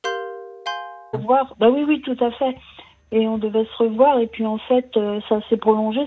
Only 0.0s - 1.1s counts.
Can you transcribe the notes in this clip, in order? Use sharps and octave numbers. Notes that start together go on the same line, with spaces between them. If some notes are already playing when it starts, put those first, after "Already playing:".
G4 A#4 F5 C6 G6
F5 G#5 C6 G6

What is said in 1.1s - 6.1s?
Revoir. Bah oui, oui, tout à fait et on devait se revoir et puis en fait euh, ça s'est prolongé.